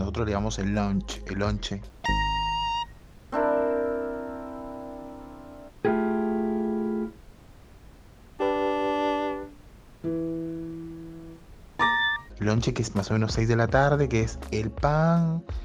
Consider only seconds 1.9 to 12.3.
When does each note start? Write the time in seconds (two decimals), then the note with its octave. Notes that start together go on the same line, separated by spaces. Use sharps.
2.05 G#1 A#5 A#6
3.32 C4 D4 E4 A#4
5.85 A3 E4 F4 G4 G#4
8.40 D4 G4 B4
10.04 E3
11.79 A#5 D6 A6 A#6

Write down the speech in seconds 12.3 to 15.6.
El que es más o menos 6 de la tarde, que es el pan,